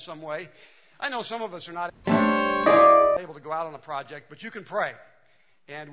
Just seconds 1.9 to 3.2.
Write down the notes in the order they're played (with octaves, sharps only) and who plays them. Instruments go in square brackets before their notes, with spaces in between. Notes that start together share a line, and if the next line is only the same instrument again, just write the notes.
[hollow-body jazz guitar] G3 A3 D4 [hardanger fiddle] C5 C#5
[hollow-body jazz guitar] E4 G#4 F5 [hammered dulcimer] D5 D6 [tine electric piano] D#5